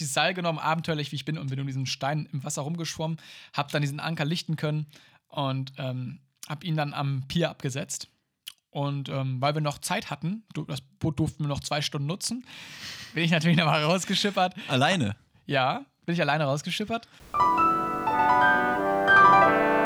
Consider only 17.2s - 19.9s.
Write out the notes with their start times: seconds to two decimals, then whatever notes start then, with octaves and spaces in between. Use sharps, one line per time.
17.34 D6
17.40 G2 D3 B3 E4 B5
17.58 E6
18.07 B2 G3 B3 D4 A5
18.19 A5
18.29 B5
18.41 G6
18.74 G2 E3 G3 D4 G4
19.08 G6
19.16 D6
19.24 B5
19.33 G5
19.41 G2 E3 A3 D4 G4 E5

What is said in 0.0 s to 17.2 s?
dieses Seil genommen, abenteuerlich wie ich bin, und bin um diesen Stein im Wasser rumgeschwommen, habe dann diesen Anker lichten können und ähm, habe ihn dann am Pier abgesetzt. Und ähm, weil wir noch Zeit hatten, das Boot durften wir noch zwei Stunden nutzen, bin ich natürlich nochmal rausgeschippert. Alleine? Ja, bin ich alleine rausgeschippert,